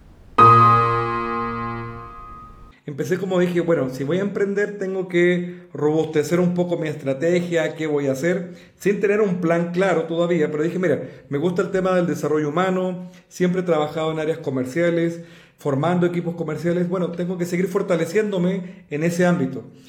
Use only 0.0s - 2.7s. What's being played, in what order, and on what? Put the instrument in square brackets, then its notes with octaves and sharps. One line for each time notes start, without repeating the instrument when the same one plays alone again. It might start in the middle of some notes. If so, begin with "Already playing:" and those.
[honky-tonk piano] A#2 [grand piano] D#6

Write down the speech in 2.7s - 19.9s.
empecé como dije, bueno, si voy a emprender tengo que robustecer un poco mi estrategia, qué voy a hacer, sin tener un plan claro todavía, pero dije, mira, me gusta el tema del desarrollo humano, siempre he trabajado en áreas comerciales, formando equipos comerciales, bueno, tengo que seguir fortaleciéndome en ese ámbito.